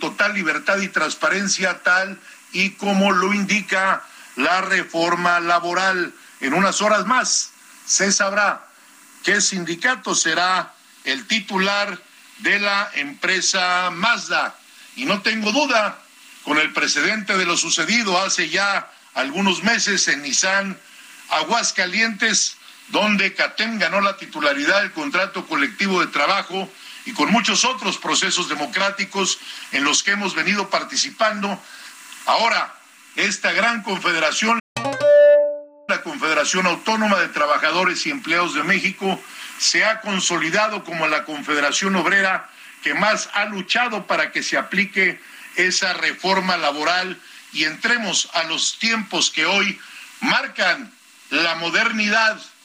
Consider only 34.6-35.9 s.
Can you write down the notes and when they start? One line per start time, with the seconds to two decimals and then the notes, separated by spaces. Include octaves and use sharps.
34.77 A#3
34.85 C#4
34.93 C5
35.00 D4